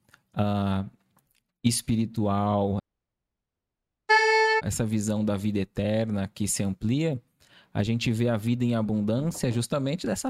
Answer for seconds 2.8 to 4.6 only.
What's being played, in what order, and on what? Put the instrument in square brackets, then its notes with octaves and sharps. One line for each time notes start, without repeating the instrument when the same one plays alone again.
[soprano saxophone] A4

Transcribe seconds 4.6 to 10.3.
essa visão da vida eterna que se amplia, a gente vê a vida em abundância justamente dessa